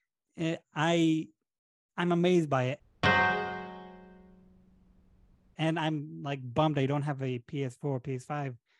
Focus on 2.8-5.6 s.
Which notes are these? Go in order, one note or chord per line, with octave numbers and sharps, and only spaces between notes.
F#3 G#3 C5